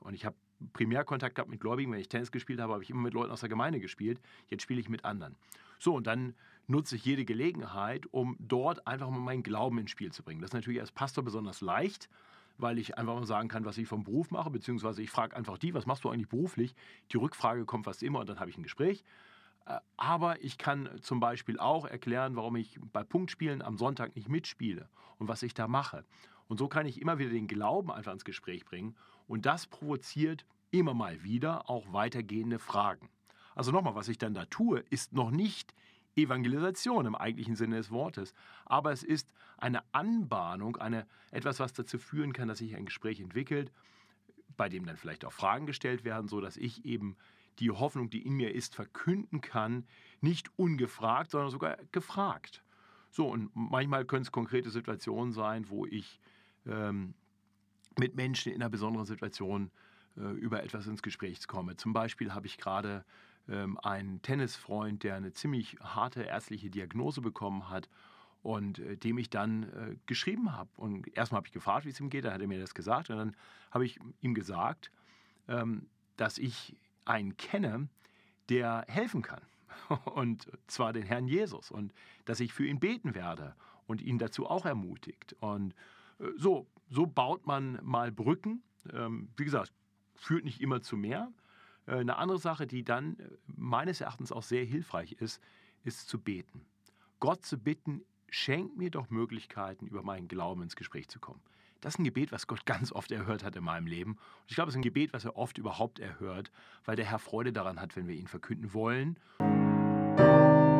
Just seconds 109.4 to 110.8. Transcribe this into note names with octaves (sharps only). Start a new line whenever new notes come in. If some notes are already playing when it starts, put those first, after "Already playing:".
Already playing: G#2 D#3 G#3 C#4
C3 D#3 D5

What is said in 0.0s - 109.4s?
Und ich habe primär Kontakt gehabt mit Gläubigen. Wenn ich Tennis gespielt habe, habe ich immer mit Leuten aus der Gemeinde gespielt. Jetzt spiele ich mit anderen. So, und dann nutze ich jede Gelegenheit, um dort einfach mal meinen Glauben ins Spiel zu bringen. Das ist natürlich als Pastor besonders leicht, weil ich einfach mal sagen kann, was ich vom Beruf mache, beziehungsweise ich frage einfach die, was machst du eigentlich beruflich? Die Rückfrage kommt fast immer und dann habe ich ein Gespräch. Äh, aber ich kann zum Beispiel auch erklären, warum ich bei Punktspielen am Sonntag nicht mitspiele und was ich da mache. Und so kann ich immer wieder den Glauben einfach ins Gespräch bringen. Und das provoziert immer mal wieder auch weitergehende Fragen. Also nochmal, was ich dann da tue, ist noch nicht Evangelisation im eigentlichen Sinne des Wortes, aber es ist eine Anbahnung, eine, etwas, was dazu führen kann, dass sich ein Gespräch entwickelt, bei dem dann vielleicht auch Fragen gestellt werden, sodass ich eben die Hoffnung, die in mir ist, verkünden kann, nicht ungefragt, sondern sogar gefragt. So, und manchmal können es konkrete Situationen sein, wo ich ähm, mit Menschen in einer besonderen Situation äh, über etwas ins Gespräch komme. Zum Beispiel habe ich gerade ähm, einen Tennisfreund, der eine ziemlich harte ärztliche Diagnose bekommen hat und äh, dem ich dann äh, geschrieben habe. Und erstmal habe ich gefragt, wie es ihm geht, dann hat er mir das gesagt und dann habe ich ihm gesagt, ähm, dass ich einen kenne, der helfen kann. Und zwar den Herrn Jesus. Und dass ich für ihn beten werde und ihn dazu auch ermutigt. Und so, so baut man mal Brücken. Ähm, wie gesagt, führt nicht immer zu mehr. Äh, eine andere Sache, die dann äh, meines Erachtens auch sehr hilfreich ist, ist zu beten. Gott zu bitten, schenk mir doch Möglichkeiten, über meinen Glauben ins Gespräch zu kommen. Das ist ein Gebet, was Gott ganz oft erhört hat in meinem Leben. Und ich glaube, es ist ein Gebet, was er oft überhaupt erhört, weil der Herr Freude daran hat, wenn wir ihn verkünden wollen.